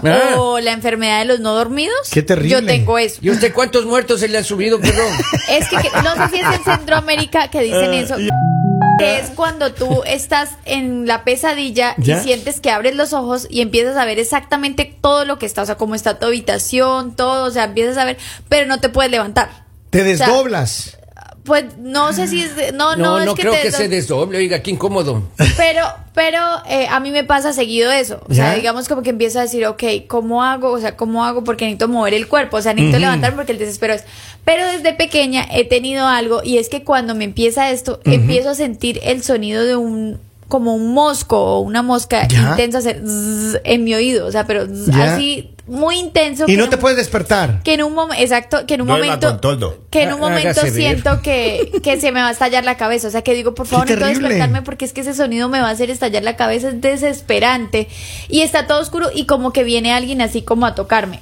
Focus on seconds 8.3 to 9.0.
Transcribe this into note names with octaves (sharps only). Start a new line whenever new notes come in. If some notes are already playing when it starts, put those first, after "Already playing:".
Already playing: C3 F#5
E3
G3
G#5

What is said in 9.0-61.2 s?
que es cuando tú estás en la pesadilla Ya. y sientes que abres los ojos y empiezas a ver exactamente todo lo que está, o sea, cómo está tu habitación, todo, o sea, empiezas a ver, pero no te puedes levantar. Te O sea, desdoblas. Pues no sé si es, de- no, No, no, no, es que creo te que se desdoble, oiga, qué incómodo. pero, pero eh, a mí me pasa seguido eso. O sea, ¿Ya? digamos como que empiezo a decir, ok, ¿cómo hago? O sea, ¿cómo hago? Porque necesito mover el cuerpo. O sea, necesito levantarme porque el desespero es. Pero desde pequeña he tenido algo y es que cuando me empieza esto, empiezo a sentir el sonido de un como un mosco o una mosca ¿Ya? intensa hacer en mi oído, o sea, pero así muy intenso. Y no te un- puedes despertar. que en un momento, exacto, que en un Duerma momento, con toldo. que en un Há- momento hágase siento que, que se me va a estallar la cabeza, o sea que digo, por favor, Qué necesito terrible. despertarme porque es que ese sonido me va a hacer estallar la cabeza, es desesperante y está todo oscuro y como que viene alguien así como a tocarme.